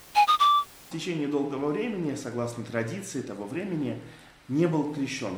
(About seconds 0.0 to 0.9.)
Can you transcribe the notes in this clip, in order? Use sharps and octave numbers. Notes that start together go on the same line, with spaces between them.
G#5
D#6
D6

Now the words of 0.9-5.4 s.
течение долгого времени, согласно традиции того времени, не был крещен,